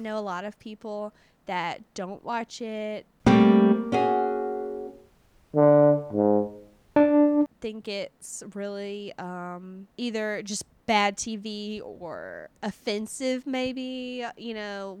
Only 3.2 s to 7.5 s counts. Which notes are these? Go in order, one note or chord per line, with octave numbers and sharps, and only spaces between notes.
G3 A3 A#3 C4
C#4 F#4 G#4
D3
G#2
D4